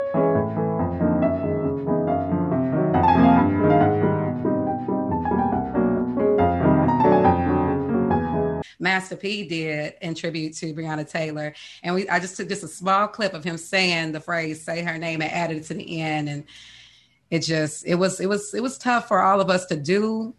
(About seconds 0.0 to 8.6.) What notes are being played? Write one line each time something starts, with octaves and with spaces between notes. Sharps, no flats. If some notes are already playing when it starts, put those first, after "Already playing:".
Already playing: C#5
E3 G#3 C#4
A2
E3 A3
F2
D3 F3 A#3 D#4
F#2 E5
D#3 G#3
C#3
E3 G#3 B3 D#4
F#2 F5
D3 F3
C3
D#3 F#3
F2 F#5
A5
G#5
C3 F3 A#3
F5
G2
D#3 G#3
F5
G#2 F#5
D#3 G3
B2
G3 C4 D#4
B2 G5
G3 C4 D#4
E2 A5
G#5
B2 G3 A#3
G5
C2 F#5
B2 F#3 A#3 D4
B2
G#3 C#4
F2 F5
C3 D#3 G3
B2
A#5
F#3 A3 D4 A5
G#5
F2 G5
D3 F#3
C#3
A#3
F#3
E2 G#5
C#3 E3 G#3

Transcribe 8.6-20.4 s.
master p did in tribute to breonna taylor. And we i just took just a small clip of him saying the phrase say her name and added it to the end. And it just it was it was it was tough for all of us to do